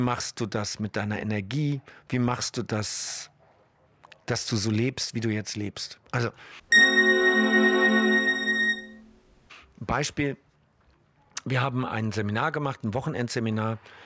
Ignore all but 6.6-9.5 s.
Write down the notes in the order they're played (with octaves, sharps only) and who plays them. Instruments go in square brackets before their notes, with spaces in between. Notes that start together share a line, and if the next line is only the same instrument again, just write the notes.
[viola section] A3 C4 F#4 [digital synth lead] A#6